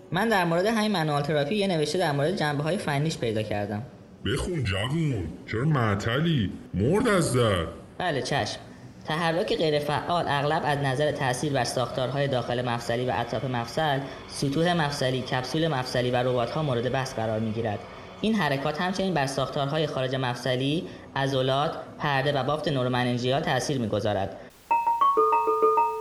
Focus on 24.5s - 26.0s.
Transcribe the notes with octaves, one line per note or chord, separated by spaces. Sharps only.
A#5
A#5
C#6
A4
A#5
A4
A4
A#5